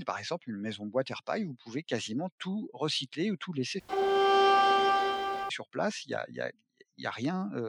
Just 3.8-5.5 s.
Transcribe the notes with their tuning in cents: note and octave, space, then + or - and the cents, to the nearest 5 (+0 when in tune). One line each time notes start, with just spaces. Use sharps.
G4 +5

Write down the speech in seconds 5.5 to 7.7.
sur place. Il y a, y a, il y a rien,